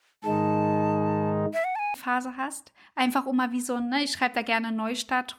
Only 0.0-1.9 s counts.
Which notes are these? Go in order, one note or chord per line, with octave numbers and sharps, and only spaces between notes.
G#2 D#3 G#3 D#4 A5
E5
F#5
A5
G#5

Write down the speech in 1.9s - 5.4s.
Phase hast. Einfach um mal wie so, ne, ich schreibe da gerne Neustart